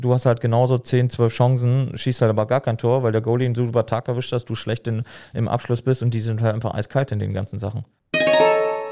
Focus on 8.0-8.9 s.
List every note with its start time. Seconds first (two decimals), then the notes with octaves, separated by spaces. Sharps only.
8.14 D#5
8.20 G#5
8.27 C#5
8.33 A#5
8.40 A4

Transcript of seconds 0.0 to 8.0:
Du hast halt genauso 10, 12 Chancen, schießt halt aber gar kein Tor, weil der Goalie einen super Tag erwischt, dass du schlecht in, im Abschluss bist und die sind halt einfach eiskalt in den ganzen Sachen.